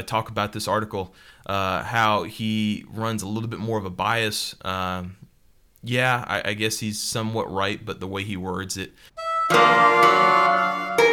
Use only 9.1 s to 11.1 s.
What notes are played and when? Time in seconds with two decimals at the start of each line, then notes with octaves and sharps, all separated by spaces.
9.18 E5
9.50 F3 A#3 D4 F4 F5
10.03 F#3
10.58 F5
10.98 A#4 G#5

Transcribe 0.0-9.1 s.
talk about this article, uh, how he runs a little bit more of a bias. Um, yeah, I, I, guess he's somewhat right, but the way he words it